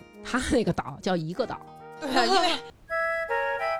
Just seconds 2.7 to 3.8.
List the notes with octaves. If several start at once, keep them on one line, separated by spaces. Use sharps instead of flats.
E5 G#6
A#4 C#5 G#5
E5 G5 G#5 B5